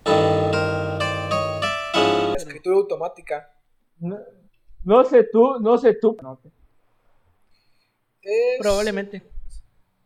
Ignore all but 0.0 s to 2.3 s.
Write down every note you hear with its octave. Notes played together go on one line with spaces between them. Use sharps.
A1 G2 D#3 A4 B4
A#4 C5
C5 D5
C#5 D#5
D5 E5
G#2 F3 G#3 C#4 E4 E5 F#5